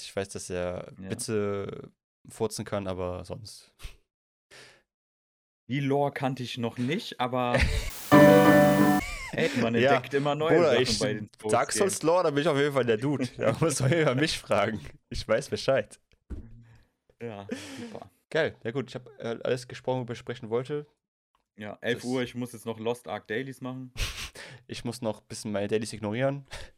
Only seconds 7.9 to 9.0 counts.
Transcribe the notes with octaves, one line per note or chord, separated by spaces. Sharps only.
D2 D3 G3 D5
B4
D2 D3 G3 D5
D3 G3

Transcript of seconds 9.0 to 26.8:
hey, man entdeckt ja, immer neue Bruder, Sachen ich, bei den Dark Souls Lore, da bin ich auf jeden Fall der Dude. Da muss man jeden mich fragen. Ich weiß Bescheid. Ja, super. Geil, ja gut, ich habe äh, alles gesprochen, was ich besprechen wollte. Ja, 11 Uhr, ich muss jetzt noch Lost Ark Dailies machen. ich muss noch ein bisschen meine Dailies ignorieren,